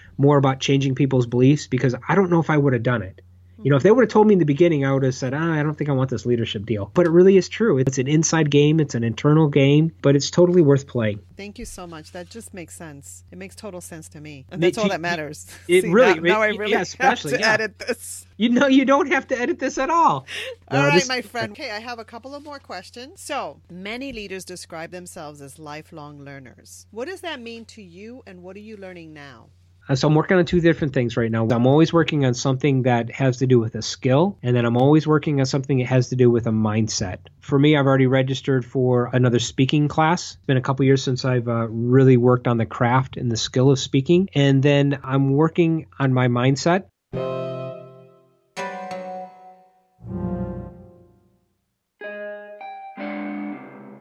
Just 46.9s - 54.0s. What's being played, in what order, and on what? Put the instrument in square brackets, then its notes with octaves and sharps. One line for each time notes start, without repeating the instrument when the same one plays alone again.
[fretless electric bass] C3 F3 [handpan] G4 C5 [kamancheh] D#5 E5
[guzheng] F#3 G3 G4 B4 C5 D5
F#3
[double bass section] B1 F#2 A#2 F3 G3
[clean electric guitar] G#4 D#5
G5
G#3 C4 D4 E4 D5 F#5
C#2 C3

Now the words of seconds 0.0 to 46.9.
more about changing people's beliefs because I don't know if I would have done it. You know, if they would have told me in the beginning, I would have said, ah, I don't think I want this leadership deal. But it really is true. It's an inside game, it's an internal game, but it's totally worth playing. Thank you so much. That just makes sense. It makes total sense to me. And that's all that matters. It See, really, now, now I really yeah, have to yeah. edit this. You know, you don't have to edit this at all. All No, right, this- my friend. Okay, I have a couple of more questions. So, many leaders describe themselves as lifelong learners. What does that mean to you, and what are you learning now? Uh, So I'm working on two different things right now. I'm always working on something that has to do with a skill, and then I'm always working on something that has to do with a mindset. For me, I've already registered for another speaking class. It's been a couple years since I've uh, really worked on the craft and the skill of speaking, and then I'm working on my mindset.